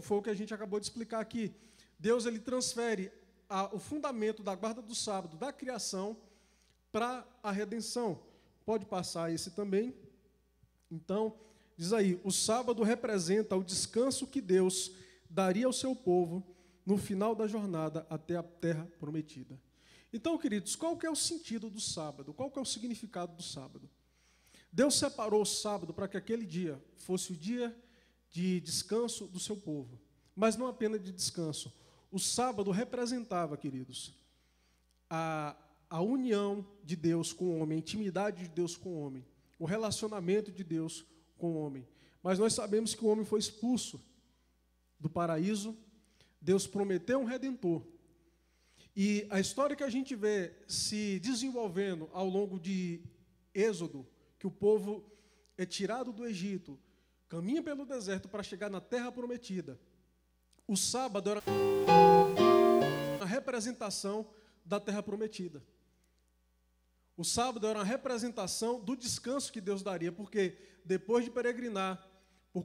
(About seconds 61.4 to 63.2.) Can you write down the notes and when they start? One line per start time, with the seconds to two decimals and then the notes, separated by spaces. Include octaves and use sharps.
61.47 G#2 D#3 G4
61.87 D#2 F3 G4 B4 G#5
62.36 A#3 F4 G4 D#5 F5
62.81 D3 C#5